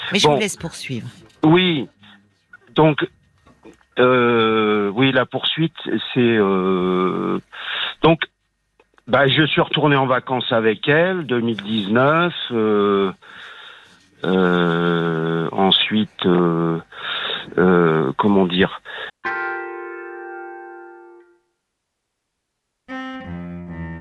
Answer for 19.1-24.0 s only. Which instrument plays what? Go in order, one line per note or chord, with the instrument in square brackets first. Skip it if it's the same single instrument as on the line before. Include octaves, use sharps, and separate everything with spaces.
[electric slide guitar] F4 G4 A4 A#4
[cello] C4
F2
E2